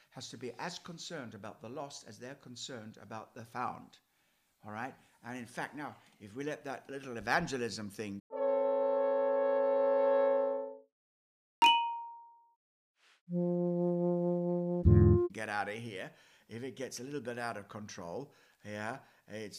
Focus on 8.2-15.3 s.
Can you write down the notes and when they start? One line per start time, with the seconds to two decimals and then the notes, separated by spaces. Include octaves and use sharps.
8.33 C4 A4 B4 C#5
11.62 A#5 D#7 F#7
13.29 F3
14.85 E2 G#2 D3 F4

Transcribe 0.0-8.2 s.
has to be as concerned about the lost as they're concerned about the found. All right? And in fact, now, if we let that little evangelism thing